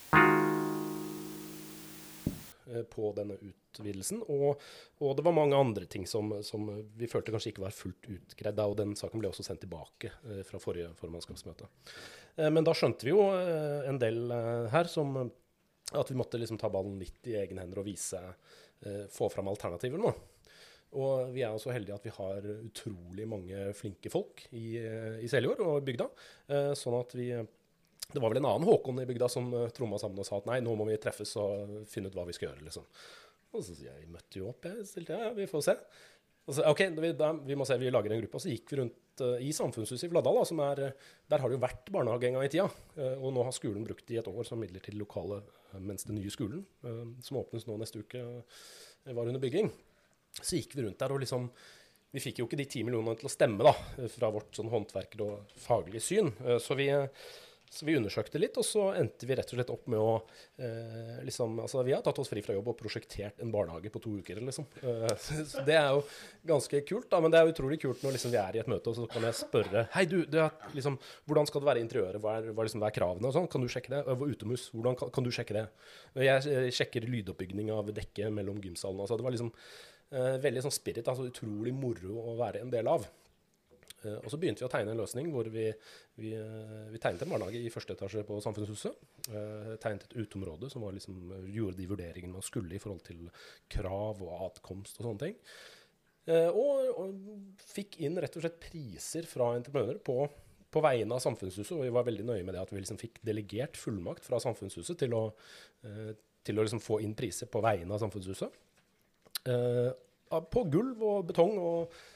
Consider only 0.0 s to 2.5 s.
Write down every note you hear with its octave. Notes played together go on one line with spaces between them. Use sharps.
D#3 G#3 F4 F#4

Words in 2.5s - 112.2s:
eh, på denne utvidelsen. Og, og det var mange andre ting som, som vi følte kanskje ikke var fullt utgreid. Og den saken ble også sendt tilbake fra forrige formannskapsmøte. Men da skjønte vi jo en del her som at vi måtte liksom ta ballen litt i egne hender og vise, få fram alternativer nå. Og vi er også heldige at vi har utrolig mange flinke folk i, eh, i Seljord og bygda. Eh, sånn at vi Det var vel en annen Håkon i bygda som eh, tromma sammen og sa at nei, nå må vi treffes og finne ut hva vi skal gjøre, liksom. Og så sier jeg, jeg møtte jo opp, jeg stilte ja, vi får se. Og så, ok, vi, da, vi må se, vi lager en gruppe. Og så gikk vi rundt uh, i samfunnshuset i Fladdal, som er, der har det jo vært barnehage en gang i tida. Uh, og nå har skolen brukt det i et år som midler til lokale, mens den nye skolen, uh, som åpnes nå neste uke, var under bygging. Så gikk vi rundt der og liksom Vi fikk jo ikke de ti millionene til å stemme, da, fra vårt sånn håndverker- og faglige syn. Eh, Så vi, Så vi undersøkte litt, og så endte vi rett og slett opp med å eh, liksom, altså Vi har tatt oss fri fra jobb og prosjektert en barnehage på to uker, liksom. Eh, så det er jo ganske kult, da. Men det er utrolig kult når liksom, vi er i et møte, og så kan jeg spørre Hei, du, du er, liksom, hvordan skal det være i interiøret? Hva er, hva liksom, hva er kravene? og sånn? Kan du sjekke det? Utemus, hvordan kan, kan, du sjekke det? Jeg sjekker lydoppbygging av dekket mellom gymsalene. Altså, det var liksom veldig sånn spirit. altså Utrolig moro å være en del av. Eh, og så begynte vi å tegne en løsning hvor vi, vi, eh, vi tegnet en barnehage i første etasje på Samfunnshuset. Tegnet et uteområde som liksom, gjorde de vurderingene man skulle i forhold til krav og atkomst og sånne ting. Og, og, fikk inn rett og slett priser fra entreprenører på, på vegne av Samfunnshuset. Og vi var veldig nøye med det at vi liksom fikk delegert fullmakt fra Samfunnshuset til å, til å liksom få inn priser på vegne av Samfunnshuset. På gulv og betong og